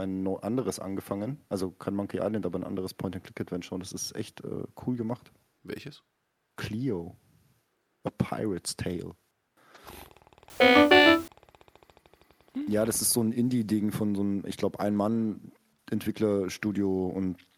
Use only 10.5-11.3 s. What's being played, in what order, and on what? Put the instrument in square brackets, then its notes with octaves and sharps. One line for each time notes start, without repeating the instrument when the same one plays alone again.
[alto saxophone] B3 [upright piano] C4
[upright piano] D4
[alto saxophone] D4 [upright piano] F#4
[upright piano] E4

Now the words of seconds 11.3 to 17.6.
Ja, das ist so ein Indie-Ding von so einem, ich glaube, Ein-Mann-Entwicklerstudio und